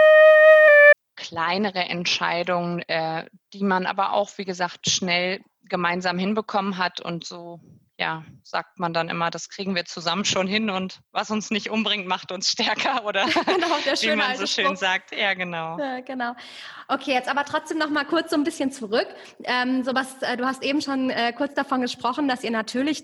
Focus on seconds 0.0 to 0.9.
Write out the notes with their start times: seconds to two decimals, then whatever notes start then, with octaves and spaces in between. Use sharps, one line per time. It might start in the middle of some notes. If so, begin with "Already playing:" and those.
Already playing: D#5
0.67 D5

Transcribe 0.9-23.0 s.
kleinere Entscheidungen, äh, die man aber auch, wie gesagt, schnell gemeinsam hinbekommen hat und so ja, sagt man dann immer, das kriegen wir zusammen schon hin und was uns nicht umbringt, macht uns stärker oder genau, der wie man so schön Spruch. sagt. Ja, genau. Ja, genau. Okay, jetzt aber trotzdem noch mal kurz so ein bisschen zurück. Ähm, so was, äh, du hast eben schon äh, kurz davon gesprochen, dass ihr natürlich